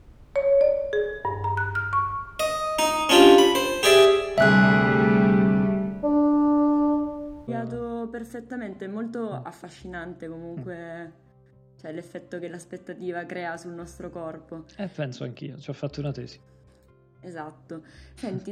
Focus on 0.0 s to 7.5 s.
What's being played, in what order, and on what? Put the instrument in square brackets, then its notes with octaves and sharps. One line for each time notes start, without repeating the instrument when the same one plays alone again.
[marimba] C#5
D5
G#4
G2
A#5
F#6
F6
C#6
[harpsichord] D#5
D#4
C#4 D4 F4 G4
B5
C5
G4 G#4 D5 E5
[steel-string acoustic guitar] D2 C3 G#4 [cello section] G3 A3 [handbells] E5 F#6
[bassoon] D4